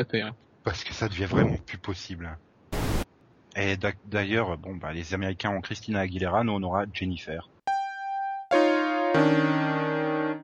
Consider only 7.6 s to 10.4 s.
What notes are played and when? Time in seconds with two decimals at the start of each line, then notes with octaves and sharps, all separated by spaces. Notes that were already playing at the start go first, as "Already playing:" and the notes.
7.67 G5
8.51 D#4 F4 C#5 F5
9.14 D#3 C#4 D4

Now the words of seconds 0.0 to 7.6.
la terre. Parce que ça devient vraiment plus possible. hein. Et d'ailleurs, bon, bah, les Américains ont Christina Aguilera, nous on aura Jennifer.